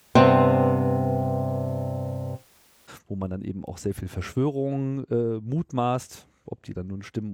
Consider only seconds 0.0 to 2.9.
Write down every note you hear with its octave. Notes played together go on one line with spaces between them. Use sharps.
G2 C3 B3 C4